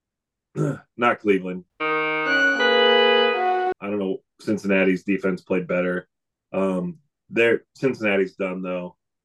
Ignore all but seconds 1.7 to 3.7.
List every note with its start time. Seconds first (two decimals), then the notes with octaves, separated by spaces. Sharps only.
1.80 D#3
2.26 C#4 F#6
2.60 A#3 G#4 B4
3.36 F#4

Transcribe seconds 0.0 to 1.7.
not Cleveland.